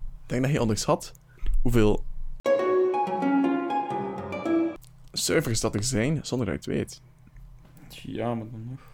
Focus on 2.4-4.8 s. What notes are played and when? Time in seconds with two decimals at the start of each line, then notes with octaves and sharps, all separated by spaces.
2.46 C#5
2.59 F#4
2.94 G#5
3.07 F#3
3.22 C#4
3.44 F4
3.70 G#5
3.90 C2
4.18 F#2
4.32 D5
4.45 E4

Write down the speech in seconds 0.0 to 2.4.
denk dat je onderschat hoeveel